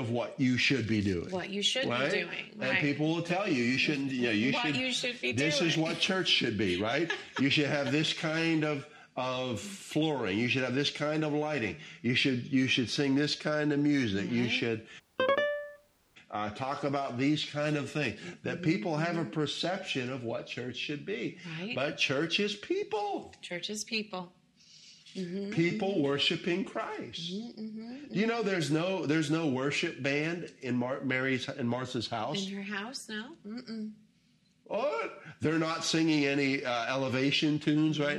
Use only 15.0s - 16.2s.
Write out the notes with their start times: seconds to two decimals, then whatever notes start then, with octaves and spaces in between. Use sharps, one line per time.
15.20 C5
15.29 C#5
15.38 D5